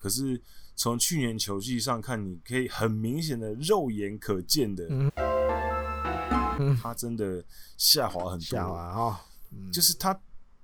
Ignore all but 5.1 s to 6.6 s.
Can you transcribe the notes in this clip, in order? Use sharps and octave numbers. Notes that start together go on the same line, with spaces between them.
D2 G4 C5 E5 F5
A#3 A5
E6
E3 F4 F#4
C2 D3 B3 G#5 C6